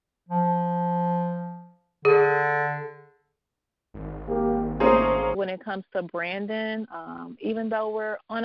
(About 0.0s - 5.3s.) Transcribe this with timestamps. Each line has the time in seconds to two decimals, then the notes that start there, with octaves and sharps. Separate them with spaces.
0.29 F3
2.05 D3 G#4
3.94 G#1
4.28 A#3 G4
4.80 A3 A#3 C#4 G#4 C5 A#5 D#6